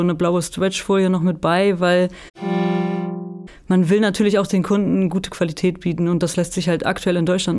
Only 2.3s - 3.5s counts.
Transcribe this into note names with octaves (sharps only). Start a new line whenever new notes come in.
F3 G3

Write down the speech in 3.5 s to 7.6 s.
man will natürlich auch den Kunden gute Qualität bieten und das lässt sich halt aktuell in Deutschland